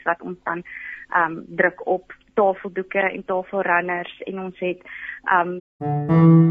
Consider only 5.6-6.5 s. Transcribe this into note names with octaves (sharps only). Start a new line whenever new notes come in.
D3
E3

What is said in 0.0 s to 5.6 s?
wat ons dan ehm um, druk op tafeldoeke en tafelrunners en ons het ehm um,